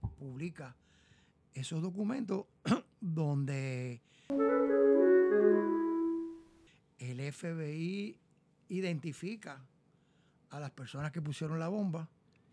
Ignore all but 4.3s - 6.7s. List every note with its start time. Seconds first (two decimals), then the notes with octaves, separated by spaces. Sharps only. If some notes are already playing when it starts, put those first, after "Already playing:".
Already playing: C#4
4.39 A4
4.49 B4
4.59 A4
4.69 G#4
4.95 E4
5.00 F#4
5.30 G#3 G#4
5.41 F#4
5.52 E4